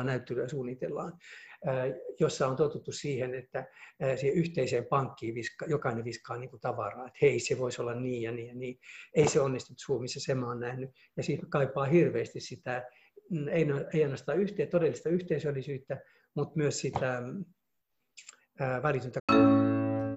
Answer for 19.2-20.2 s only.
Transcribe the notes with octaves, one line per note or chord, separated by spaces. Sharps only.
A2 C#4 A4 E6